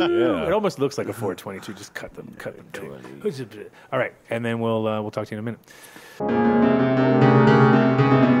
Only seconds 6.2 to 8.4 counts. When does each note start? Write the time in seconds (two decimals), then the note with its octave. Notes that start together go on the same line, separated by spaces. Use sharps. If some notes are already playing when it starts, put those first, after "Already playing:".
Already playing: F2 C#3 F3 G#3
6.29 A#2
6.45 A#2
6.62 C3
6.79 C3
6.96 C3 A3 D4 G4 A#4
7.21 C#3
7.47 C#3
7.73 C3
7.98 G#2 C#3 E3 G#3 B3
8.11 C3
8.22 B2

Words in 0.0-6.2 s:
Yeah. It almost looks like a 422. Just cut them, cut them. big. All right, and then we'll uh, we'll talk to you in a minute.